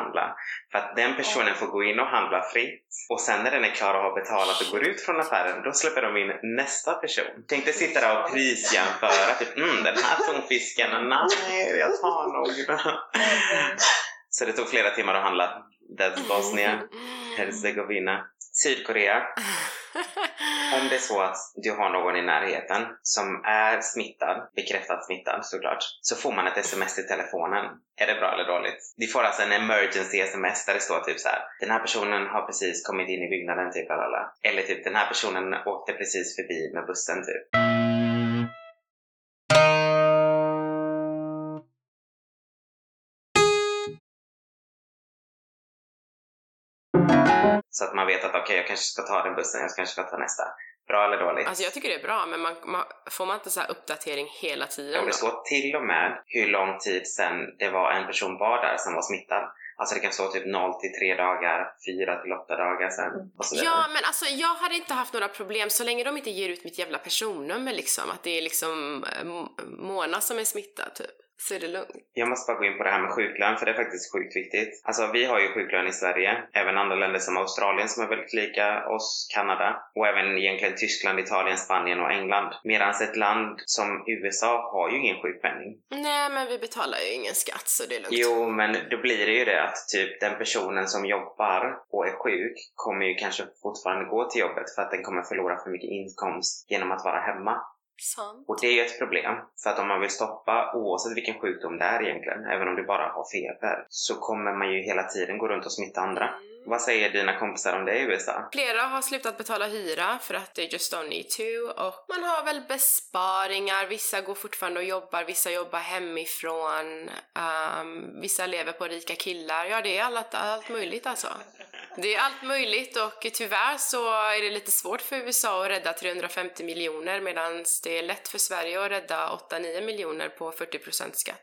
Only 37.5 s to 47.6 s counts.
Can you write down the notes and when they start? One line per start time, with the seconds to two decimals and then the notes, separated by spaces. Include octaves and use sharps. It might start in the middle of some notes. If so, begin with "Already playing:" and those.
37.54 A#2 E5
39.50 D#3 D#4
43.36 G#4
46.94 D3 F3 D4
47.09 C#3 B3 D4 E4
47.25 A2 F#3 G#5 F#6
47.43 G3 G#3